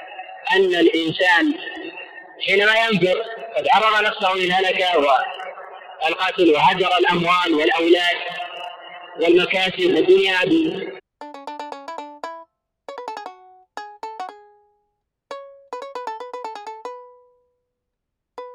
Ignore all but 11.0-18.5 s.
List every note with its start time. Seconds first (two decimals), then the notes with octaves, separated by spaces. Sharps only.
11.21 D4
11.34 C#4
11.47 D4
11.59 D4
11.72 C#4
11.88 E4
11.98 D4
12.24 E4
12.88 C#5
12.98 B4
13.08 A4
13.17 G#4
13.26 F#4
13.77 G#4
14.03 A4
14.20 F#4
14.29 G#4
15.31 C#5
15.73 B4
15.82 C#5
15.95 B4
16.07 A4
16.20 B4
16.33 B4
16.44 A4
16.55 G#4
16.67 A4
16.85 B4
18.38 B4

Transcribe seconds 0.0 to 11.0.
أن الإنسان حينما ينفر قد عرض نفسه للهلكة والقتل وهجر الأموال والأولاد. والمكاسب الدنيا